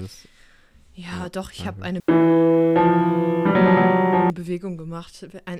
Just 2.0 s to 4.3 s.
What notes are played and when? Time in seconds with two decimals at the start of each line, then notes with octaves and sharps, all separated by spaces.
2.08 E3
2.76 F3
3.45 G3
3.55 F#3
3.66 F3
3.77 F#3
4.13 F3